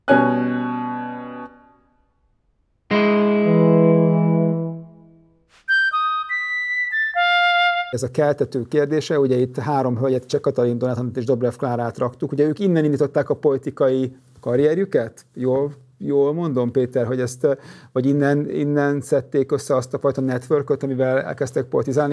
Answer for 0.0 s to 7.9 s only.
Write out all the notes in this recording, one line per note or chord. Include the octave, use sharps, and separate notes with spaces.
B2 G3 C#4 G#5 F#6
G#3 E4
E3
G6
D#6
B6
A6
F5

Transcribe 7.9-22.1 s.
ez a keltető kérdése, ugye itt három hölgyet, Cseh Katalin, Donátanit és Dobrev Klárát raktuk, ugye ők innen indították a politikai karrierjüket, jól jól mondom, Péter, hogy ezt, vagy innen, innen szedték össze azt a fajta networköt, amivel elkezdtek politizálni,